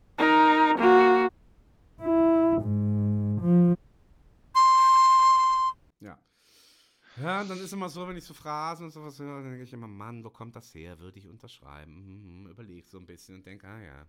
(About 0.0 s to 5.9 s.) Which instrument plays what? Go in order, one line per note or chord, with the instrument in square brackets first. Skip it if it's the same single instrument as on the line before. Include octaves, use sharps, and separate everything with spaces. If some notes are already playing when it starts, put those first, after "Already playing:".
[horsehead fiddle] D#4 A#4
A#3 F#4
[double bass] E4
G#2
F3
[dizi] C6